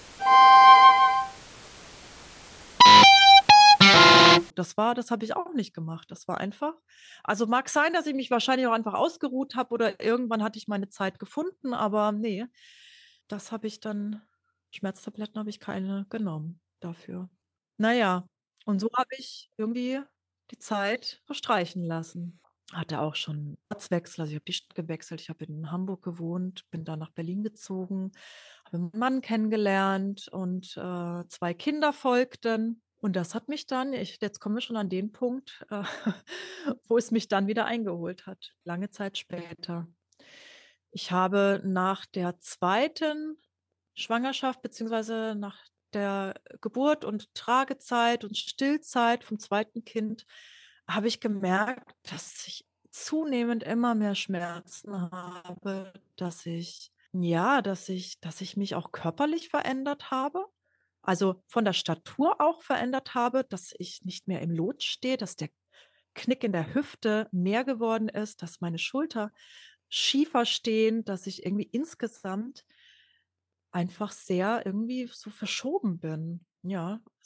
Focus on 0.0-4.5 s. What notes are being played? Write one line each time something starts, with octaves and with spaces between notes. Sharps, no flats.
G5 C6
G#2 B5
G5
G#5
G3
E3 F4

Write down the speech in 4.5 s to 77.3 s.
Das war, das habe ich auch nicht gemacht. Das war einfach. Also mag sein, dass ich mich wahrscheinlich auch einfach ausgeruht habe oder irgendwann hatte ich meine Zeit gefunden, aber nee, das habe ich dann. Schmerztabletten habe ich keine genommen dafür. Naja, und so habe ich irgendwie die Zeit verstreichen lassen hatte auch schon Ortswechsel, also ich habe die Stadt gewechselt, ich habe in Hamburg gewohnt, bin dann nach Berlin gezogen, habe einen Mann kennengelernt und äh, zwei Kinder folgten. Und das hat mich dann, ich, jetzt kommen wir schon an den Punkt, äh, wo es mich dann wieder eingeholt hat, lange Zeit später. Ich habe nach der zweiten Schwangerschaft beziehungsweise nach der Geburt und Tragezeit und Stillzeit vom zweiten Kind habe ich gemerkt, dass ich zunehmend immer mehr Schmerzen habe, dass ich, ja, dass ich, dass ich mich auch körperlich verändert habe. Also von der Statur auch verändert habe, dass ich nicht mehr im Lot stehe, dass der Knick in der Hüfte mehr geworden ist, dass meine Schulter schiefer stehen, dass ich irgendwie insgesamt einfach sehr irgendwie so verschoben bin. Ja,